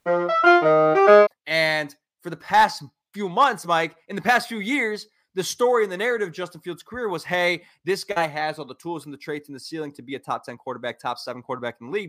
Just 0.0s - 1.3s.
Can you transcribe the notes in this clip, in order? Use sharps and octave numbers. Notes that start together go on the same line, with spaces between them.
F3
E5
F4
D#3
G4
G#3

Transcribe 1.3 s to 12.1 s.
And for the past few months, Mike, in the past few years, the story and the narrative of Justin Fields' career was, hey, this guy has all the tools and the traits and the ceiling to be a top 10 quarterback, top seven quarterback in the league.